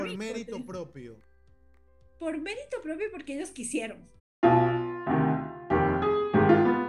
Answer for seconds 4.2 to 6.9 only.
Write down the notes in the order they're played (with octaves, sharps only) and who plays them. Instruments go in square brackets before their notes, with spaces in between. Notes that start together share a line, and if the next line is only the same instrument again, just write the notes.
[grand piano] B1 B2 F4
D2 C3 D#3
F1 D#2 D#3 G4
G#4
G#1 G#2 D#3 G4
F4
B3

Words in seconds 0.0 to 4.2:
por mérito propio. Por mérito propio porque ellos quisieron.